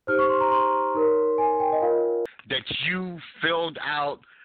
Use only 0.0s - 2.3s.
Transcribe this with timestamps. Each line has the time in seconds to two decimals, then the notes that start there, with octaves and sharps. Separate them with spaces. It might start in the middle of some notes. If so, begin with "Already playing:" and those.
0.07 D#4 G4 C5 F6
0.19 C#6
0.29 C6
0.41 A#5
0.51 C6
0.95 D#4 A#4 C#5
1.38 G#5
1.60 G5
1.72 D#5
1.82 F4 A#4 C#5 F5